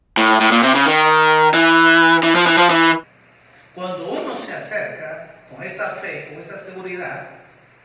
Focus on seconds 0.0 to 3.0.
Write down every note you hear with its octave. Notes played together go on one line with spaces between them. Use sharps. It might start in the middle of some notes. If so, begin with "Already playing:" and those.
A2
A2
A#2
C3
C#3
D#3
E3
E3
F3
E3
F3
E3